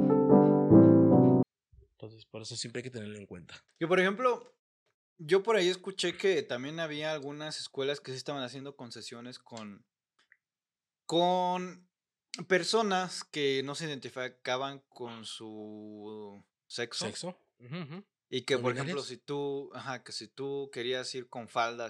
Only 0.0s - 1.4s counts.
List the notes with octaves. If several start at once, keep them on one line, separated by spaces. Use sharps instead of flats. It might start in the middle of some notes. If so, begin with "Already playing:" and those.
Already playing: D3 G3 C4
A4
D3 G3 B3 A4
A2 E3 G3 C4
C3 F#3 B3 D4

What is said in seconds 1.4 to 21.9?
Entonces, por eso siempre hay que tenerlo en cuenta. Que por ejemplo, yo por ahí escuché que también había algunas escuelas que sí estaban haciendo concesiones con. con personas que no se identificaban con su sexo. ¿Sexo? Y que, ¿No por ejemplo, si tú, ajá, que si tú querías ir con falda